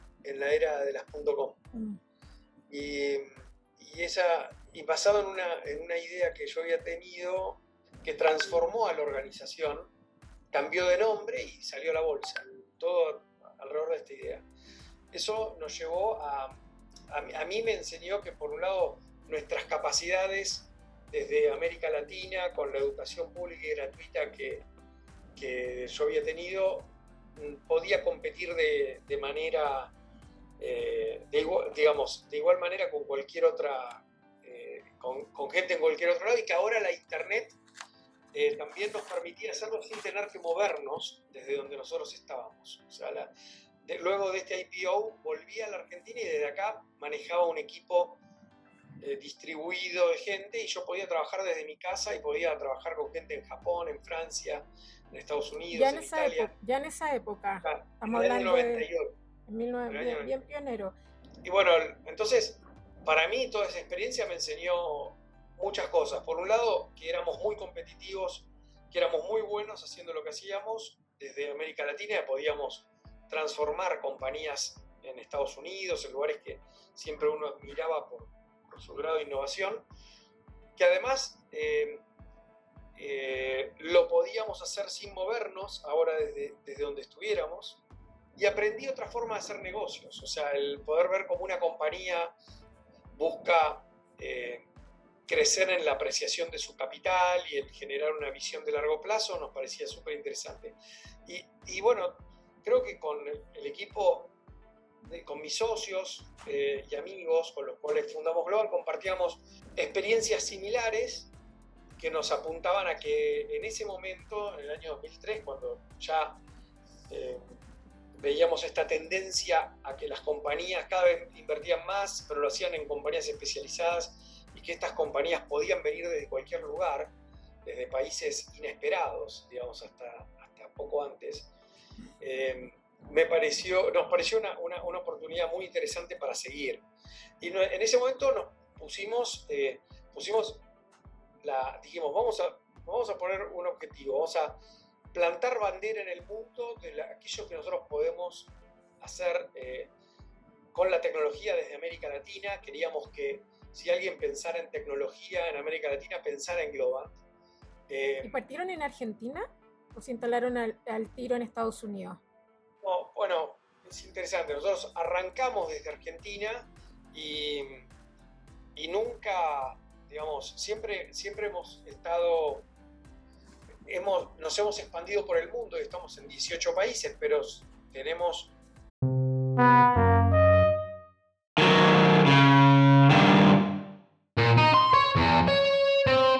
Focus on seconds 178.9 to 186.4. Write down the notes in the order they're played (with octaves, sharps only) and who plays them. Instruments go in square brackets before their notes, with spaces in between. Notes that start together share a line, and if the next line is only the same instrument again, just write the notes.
[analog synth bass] C3
[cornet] B3
[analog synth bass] F#2 [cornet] A#3
[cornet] D#5
[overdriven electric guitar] D#3 F#3
C#3
G2 D#3
[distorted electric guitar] A#2
D#4
C6
C#5
E2
C#5
C4